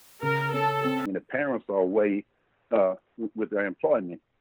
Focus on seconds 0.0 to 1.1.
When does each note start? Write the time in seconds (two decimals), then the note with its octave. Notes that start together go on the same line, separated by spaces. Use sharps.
0.23 C#3 A#4
0.54 C#4 A4
0.84 C4